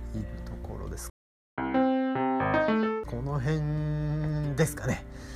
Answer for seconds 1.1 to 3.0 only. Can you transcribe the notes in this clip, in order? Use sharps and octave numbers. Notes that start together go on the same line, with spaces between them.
C2
C4
C3
G#1
D#4
A3
A4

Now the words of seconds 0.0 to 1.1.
ところです。